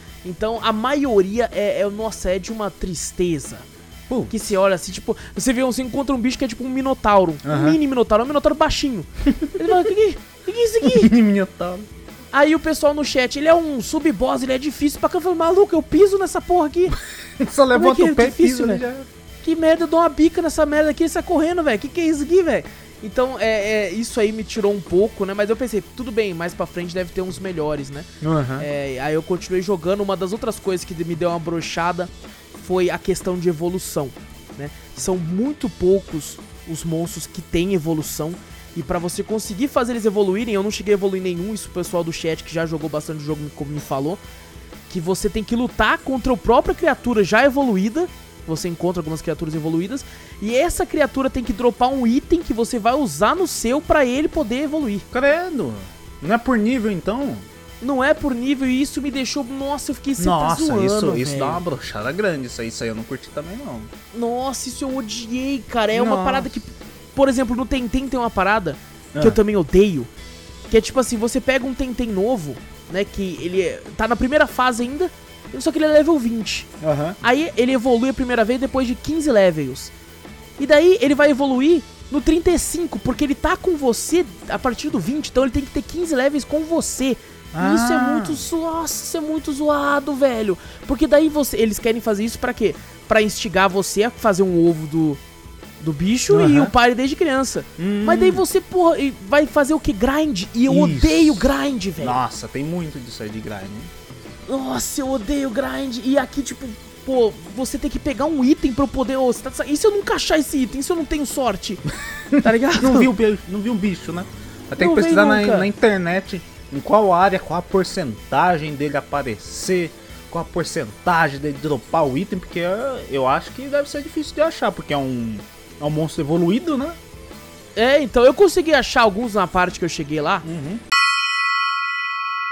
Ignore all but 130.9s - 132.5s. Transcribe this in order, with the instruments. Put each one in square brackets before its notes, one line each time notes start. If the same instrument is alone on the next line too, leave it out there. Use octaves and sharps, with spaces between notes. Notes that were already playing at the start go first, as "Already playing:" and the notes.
[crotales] C#6 E6 F6 B6 D#7